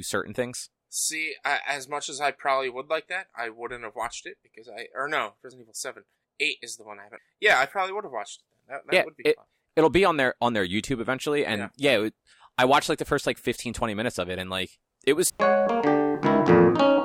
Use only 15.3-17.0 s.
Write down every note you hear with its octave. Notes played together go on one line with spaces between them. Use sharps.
G#3 C#5 F#5
A#3
D3 G4
C#2 D#3 E4
A1 F2 A#2
C#4 D#4